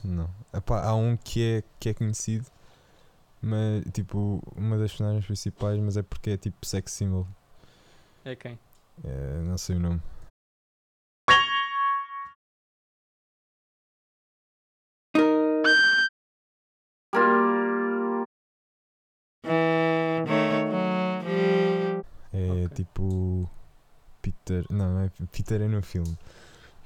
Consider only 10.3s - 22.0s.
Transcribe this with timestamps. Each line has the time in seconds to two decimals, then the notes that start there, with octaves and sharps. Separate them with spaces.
11.28 C#6 G#6 A#6 F7 G7
15.15 D#4 A#4
15.65 G6
17.13 G3 A#3 F4
19.45 E3
20.27 D#3 A3 C#5
20.69 F#3
21.25 F3 G3 G4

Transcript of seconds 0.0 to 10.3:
Não. Epá, há um que é, que é conhecido, mas tipo, uma das personagens principais, mas é porque é tipo sex symbol. É quem? É, não sei o nome.